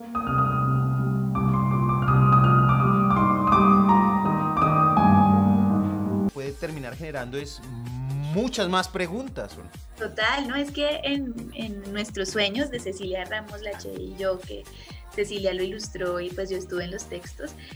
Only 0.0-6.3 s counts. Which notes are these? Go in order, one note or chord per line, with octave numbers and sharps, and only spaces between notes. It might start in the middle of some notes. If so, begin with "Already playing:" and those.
Already playing: A#3
D#6
C2 F6
D#6
C3
G3
C2 D6
C6
A#2 D6
D6
F6
C2 D#6
D#6
F3 F6
D6
G3 D#6
D6
G#2 C6
D#6
G3 D6
F4 A#5
D#3 D#6
D6
D#3 D#6
G2 G#5
A#3
G#2
G3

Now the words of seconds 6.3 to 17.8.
puede terminar generando es muchas más preguntas. Total, ¿no? Es que en, en nuestros sueños de Cecilia Ramos Lache y yo, que Cecilia lo ilustró y pues yo estuve en los textos,